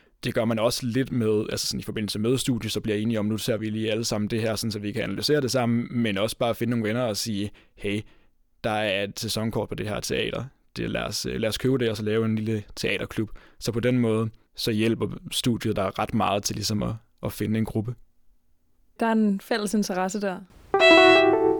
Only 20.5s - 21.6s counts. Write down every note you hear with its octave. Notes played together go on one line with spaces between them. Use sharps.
G4
F#4 E5
E4
F#4
G4
A4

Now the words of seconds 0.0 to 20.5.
det gør man også lidt med, altså sådan i forbindelse med studiet, så bliver jeg enige om, nu ser vi lige alle sammen det her, sådan, så vi kan analysere det sammen, men også bare finde nogle venner og sige, hey, der er et sæsonkort på det her teater. Det, lad, os, øh, lad os købe det og så lave en lille teaterklub. Så på den måde, så hjælper studiet der ret meget til ligesom at, at finde en gruppe. Der er en fælles interesse der.